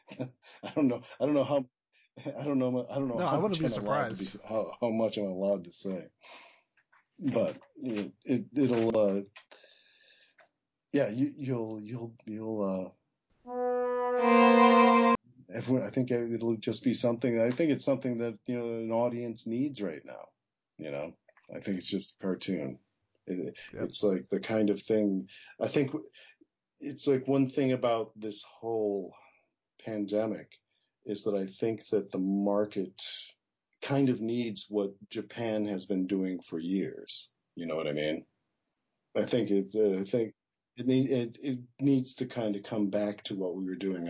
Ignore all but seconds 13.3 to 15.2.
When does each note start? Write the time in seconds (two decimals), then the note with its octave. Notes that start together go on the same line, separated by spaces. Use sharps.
13.48 B3
14.20 A#3 C5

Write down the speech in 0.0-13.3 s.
I don't know I don't know how I don't know I don't know No, how I wouldn't much be I'm allowed to surprised. be, how how much I'm allowed to say, but it, it it'll uh yeah you you'll you'll you'll uh